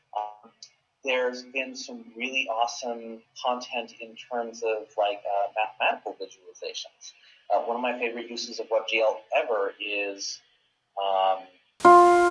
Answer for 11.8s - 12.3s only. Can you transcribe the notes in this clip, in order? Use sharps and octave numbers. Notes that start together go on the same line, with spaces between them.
F4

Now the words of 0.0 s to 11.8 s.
Um, there's been some really awesome content in terms of like uh, mathematical visualizations. Uh, one of my favorite uses of WebGL ever is um,